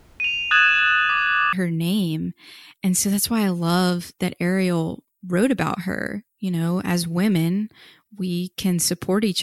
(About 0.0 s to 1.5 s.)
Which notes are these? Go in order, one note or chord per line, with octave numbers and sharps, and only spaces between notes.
D#7 F7
D#6 F#6 G#6 A6 E7 F#7
D6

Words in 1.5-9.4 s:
her name and so that's why i love that ariel wrote about her you know as women we can support each